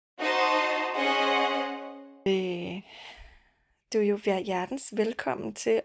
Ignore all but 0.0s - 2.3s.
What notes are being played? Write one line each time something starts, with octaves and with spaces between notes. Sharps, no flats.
D#4 F#4 C5 D#5 A5
C#4 G#4 C5 D#5 F#5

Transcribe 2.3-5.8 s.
øh, du er jo hjertens velkommen til